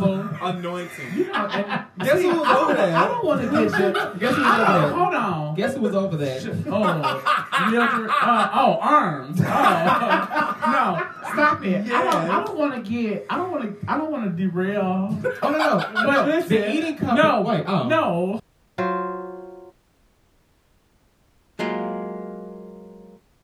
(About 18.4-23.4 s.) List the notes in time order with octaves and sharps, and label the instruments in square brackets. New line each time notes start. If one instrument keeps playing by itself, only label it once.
[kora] F#3 F4 C5
[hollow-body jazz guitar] F#3 G#3 A#3 F4